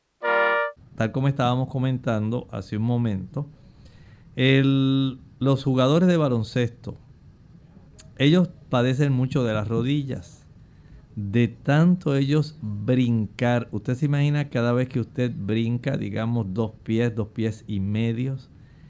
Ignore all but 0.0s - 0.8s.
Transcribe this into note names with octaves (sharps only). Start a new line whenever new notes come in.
G3 A#3 F4 A#4 D5